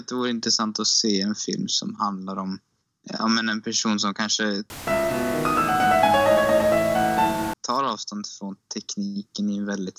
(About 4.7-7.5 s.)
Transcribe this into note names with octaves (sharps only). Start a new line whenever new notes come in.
C#2 E5
B2
D#3
D#6
A1 E6
F#5
G#2 F#5
E5
G#2 G#5
C#5
A1 D#5
C#5
A2 D#5
D#5
E3 E5
A1 F#5
F#1 A5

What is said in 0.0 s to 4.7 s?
att det vore intressant att se en film som handlar om ja, men en person som kanske